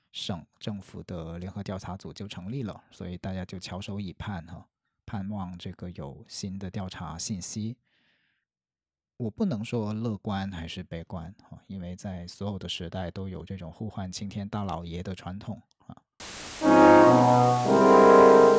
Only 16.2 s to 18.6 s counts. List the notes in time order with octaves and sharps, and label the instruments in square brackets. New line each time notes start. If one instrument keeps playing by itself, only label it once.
[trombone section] G#2 F3 C4 C#4 D#4
B2
D3 G3 G#3 C4 E4 A#4